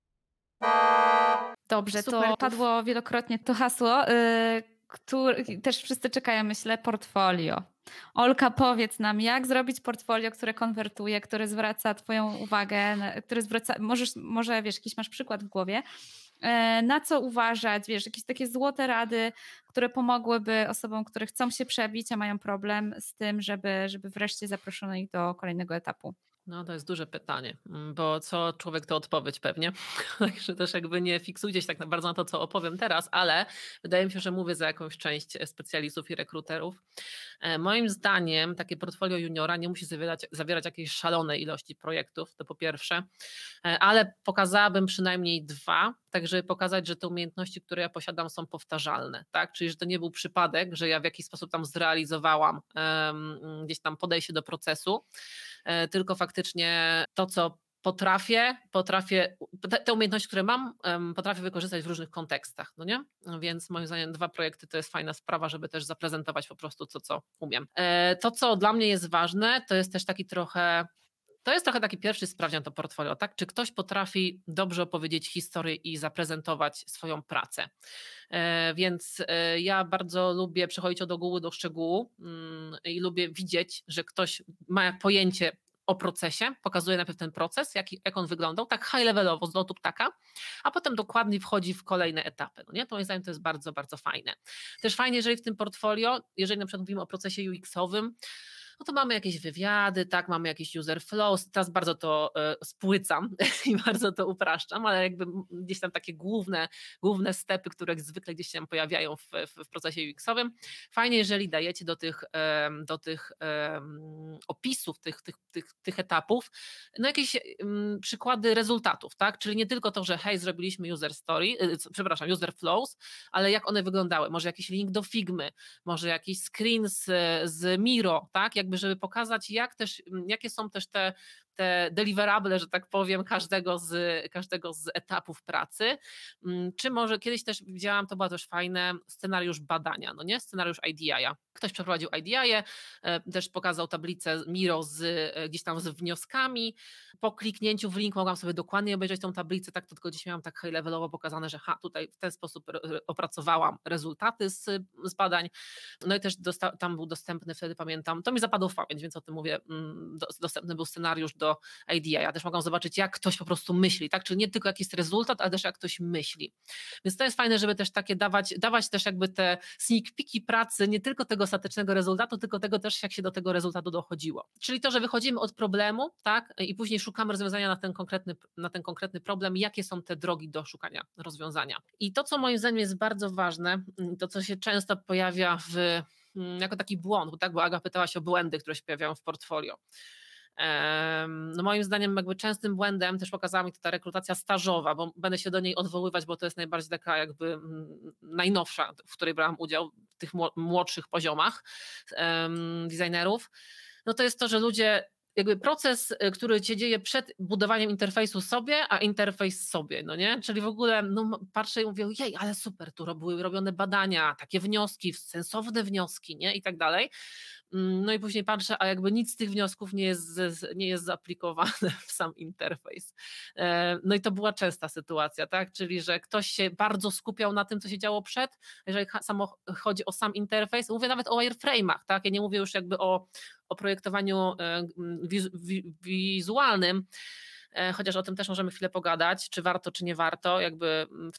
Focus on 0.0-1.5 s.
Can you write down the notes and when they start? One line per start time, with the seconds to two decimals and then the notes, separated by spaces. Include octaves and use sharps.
0.62 A3 A#3 B4 D#5 G5